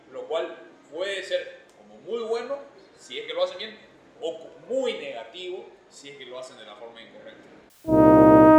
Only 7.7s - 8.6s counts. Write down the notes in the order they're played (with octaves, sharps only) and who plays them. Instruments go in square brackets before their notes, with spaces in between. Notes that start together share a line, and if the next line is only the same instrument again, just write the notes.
[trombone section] C2 A#2 D#4